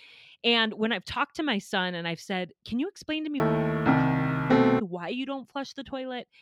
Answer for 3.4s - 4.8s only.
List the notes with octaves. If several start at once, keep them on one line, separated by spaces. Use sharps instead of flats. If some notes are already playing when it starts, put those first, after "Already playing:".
Already playing: D#2 D#3 A3 E4
C2 C3 D#3
B2 A3 C4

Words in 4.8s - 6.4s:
why you don't flush the toilet?